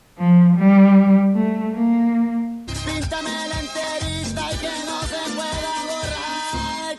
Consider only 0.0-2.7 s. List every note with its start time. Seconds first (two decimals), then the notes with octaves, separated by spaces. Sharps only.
0.18 F3
0.57 G3
1.34 A3
1.74 A#3